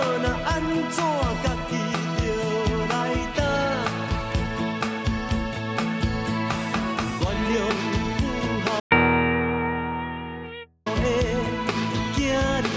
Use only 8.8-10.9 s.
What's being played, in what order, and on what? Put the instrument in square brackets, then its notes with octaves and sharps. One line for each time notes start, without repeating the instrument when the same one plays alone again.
[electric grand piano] E2 B2 [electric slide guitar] A#4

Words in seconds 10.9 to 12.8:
的囝儿